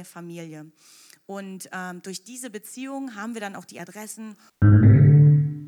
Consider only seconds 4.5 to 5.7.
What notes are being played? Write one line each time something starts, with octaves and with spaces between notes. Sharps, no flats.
G#2
A2
C3
D3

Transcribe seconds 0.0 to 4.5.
Familie. Und ähm, durch diese Beziehung haben wir dann auch die Adressen